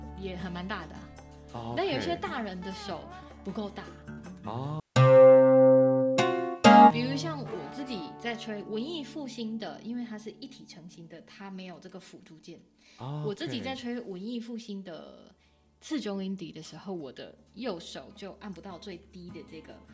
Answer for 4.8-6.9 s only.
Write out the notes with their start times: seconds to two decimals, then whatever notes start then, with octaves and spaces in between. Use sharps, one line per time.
4.96 C3
6.18 F4 F#4
6.64 G#3 A#3 C#4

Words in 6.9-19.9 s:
比如像我自己在吹文艺复兴的，因为它是一体成型的，它没有这个辅助键。哦，我自己在吹文艺复兴的。次中音底的时候，我的右手就按不到最低的这个，